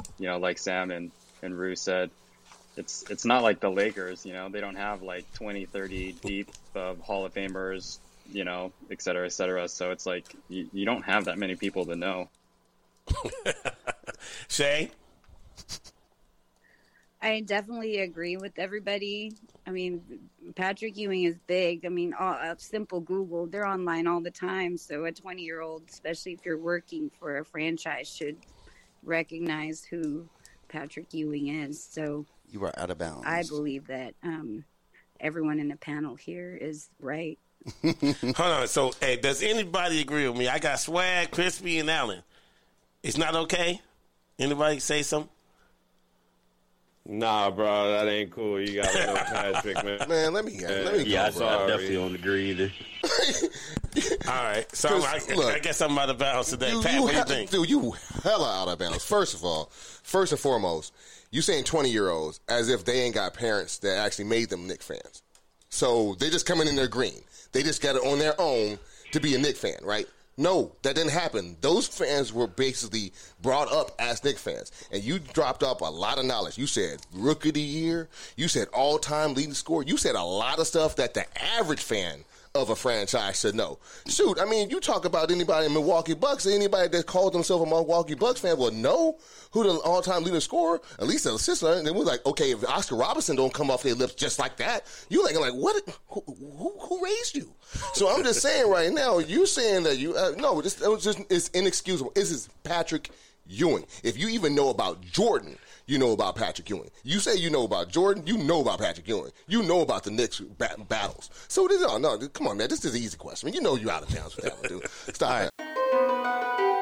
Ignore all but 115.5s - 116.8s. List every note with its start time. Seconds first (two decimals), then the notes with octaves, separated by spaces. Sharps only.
115.59 D#4
115.76 C5
115.92 B3
116.09 B4
116.24 F#5
116.42 B4
116.58 G4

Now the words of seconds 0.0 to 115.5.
you know, like Sam and and Rue said, it's it's not like the Lakers. You know, they don't have like 20, 30 deep of Hall of Famers. You know, et cetera, et cetera. So it's like you, you don't have that many people to know. Shay? I definitely agree with everybody. I mean, Patrick Ewing is big. I mean, all, a simple Google, they're online all the time. So a 20 year old, especially if you're working for a franchise, should recognize who Patrick Ewing is. So You are out of bounds. I believe that um, everyone in the panel here is right. Hold on. So, hey, does anybody agree with me? I got Swag, Crispy, and Allen. It's not okay? Anybody say something? Nah, bro, that ain't cool. You got no know Patrick, man. Man, let me let me Yeah, go, I bro. I definitely don't agree either. All right. So, I, Chris, look. I guess I'm out of bounds today. You, Pat, you what do you think? Dude, you hella out of bounds. First of all, first and foremost, you saying 20 year olds as if they ain't got parents that actually made them Knick fans. So they just coming in their green. They just got it on their own to be a Knick fan, right? No, that didn't happen. Those fans were basically brought up as Knick fans. And you dropped up a lot of knowledge. You said rookie of the year. You said all time leading scorer. You said a lot of stuff that the average fan of a franchise should know. Shoot, I mean, you talk about anybody in Milwaukee Bucks, anybody that called themselves a Milwaukee Bucks fan will know who the all-time leading scorer, at least the assist. And then we're like, okay, if Oscar Robertson don't come off their lips just like that, you like, like what? Who, who, who raised you? So I'm just saying right now, you saying that you uh, no, was just it's inexcusable. This is Patrick Ewing. If you even know about Jordan, you know about Patrick Ewing. You say you know about Jordan, you know about Patrick Ewing. You know about the Knicks ba- battles. So this, no, oh, no, come on, man. This is an easy question. I mean, you know you're out of bounds for that one, dude. Stop All right.